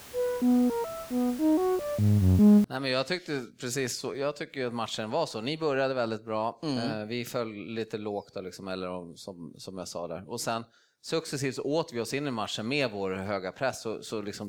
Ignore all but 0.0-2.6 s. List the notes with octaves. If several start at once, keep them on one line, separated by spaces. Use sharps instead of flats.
B4
B3
A#4
E5
B3
D#4
F#4
D5
G#2
F#2
G#3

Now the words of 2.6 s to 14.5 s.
Nej, men jag tyckte precis så. Jag tycker ju att matchen var så. Ni började väldigt bra. Eh, vi föll lite lågt där, liksom, eller om- som, som jag sa där. Och sen successivt så åt vi oss in i matchen med vår höga press så, så liksom